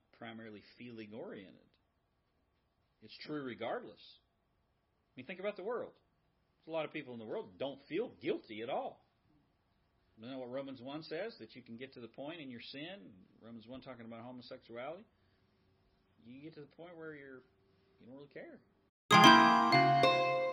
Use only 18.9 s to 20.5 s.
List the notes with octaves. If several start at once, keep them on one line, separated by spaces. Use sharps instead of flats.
F3 G#3 G#4 G5 C6 D#6
A#3 E4 G#5 C6 G6
C#3 F#4 F5
C5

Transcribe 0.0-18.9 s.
primarily feeling oriented. It's true regardless. I mean, think about the world. There's a lot of people in the world don't feel guilty at all. You know what Romans 1 says? That you can get to the point in your sin. Romans 1 talking about homosexuality. You get to the point where you're, you don't really care.